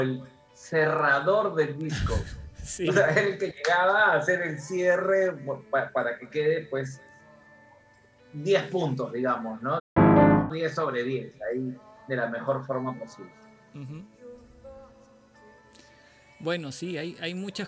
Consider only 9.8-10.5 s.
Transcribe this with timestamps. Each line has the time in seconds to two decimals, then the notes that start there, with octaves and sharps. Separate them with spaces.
9.96 G#1 G#2 F3 E4
10.16 D4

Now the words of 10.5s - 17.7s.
10 sobre 10, ahí de la mejor forma posible. Bueno, sí, hay, hay muchas